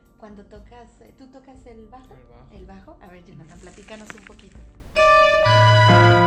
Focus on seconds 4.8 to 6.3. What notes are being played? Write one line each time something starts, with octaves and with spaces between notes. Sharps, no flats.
D5 D#5
A2 B5 F#6 G#6
F3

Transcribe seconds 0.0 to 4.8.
cuando tocas? eh, ¿Tú tocas el bajo? El bajo. El bajo. A ver, Jonathan, platícanos un poquito.